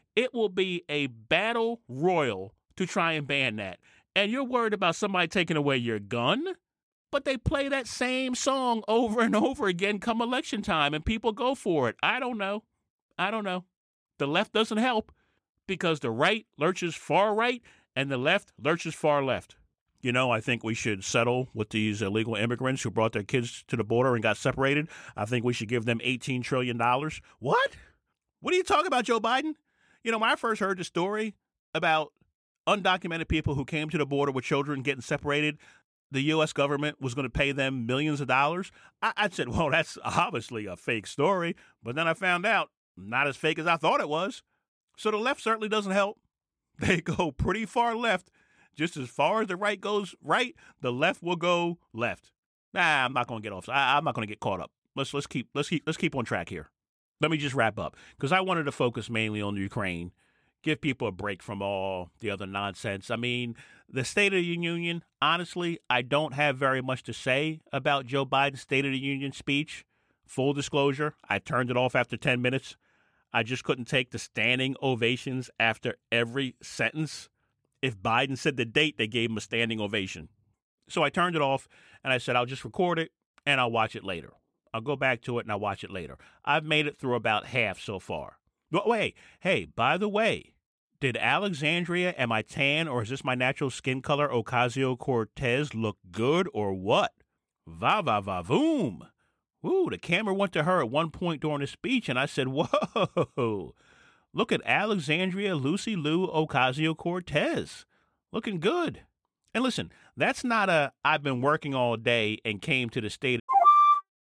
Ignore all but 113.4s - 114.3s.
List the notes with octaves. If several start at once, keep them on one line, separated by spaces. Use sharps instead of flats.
C6
G5
F5
D6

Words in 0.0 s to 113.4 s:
It will be a battle royal to try and ban that. And you're worried about somebody taking away your gun? But they play that same song over and over again come election time, and people go for it. I don't know. I don't know. The left doesn't help because the right lurches far right and the left lurches far left. You know, I think we should settle with these illegal immigrants who brought their kids to the border and got separated. I think we should give them $18 trillion. What? What are you talking about, Joe Biden? You know, when I first heard the story about undocumented people who came to the border with children getting separated, the U.S. government was going to pay them millions of dollars. I, I said, well, that's obviously a fake story. But then I found out not as fake as I thought it was. So the left certainly doesn't help. They go pretty far left. Just as far as the right goes right, the left will go left. Nah, I'm not to get off. I, I'm not to get caught up. Let's let's keep let's keep let's keep on track here. Let me just wrap up because I wanted to focus mainly on Ukraine give people a break from all the other nonsense. I mean, the State of the Union, honestly, I don't have very much to say about Joe Biden's State of the Union speech. Full disclosure, I turned it off after 10 minutes. I just couldn't take the standing ovations after every sentence. If Biden said the date, they gave him a standing ovation. So I turned it off and I said, I'll just record it and I'll watch it later. I'll go back to it and I'll watch it later. I've made it through about half so far. But wait, hey, by the way, did Alexandria, am I tan or is this my natural skin color, Ocasio Cortez, look good or what? Va va va voom. Ooh, the camera went to her at one point during the speech, and I said, Whoa, look at Alexandria Lucy Lou Ocasio Cortez. Looking good. And listen, that's not a I've been working all day and came to the State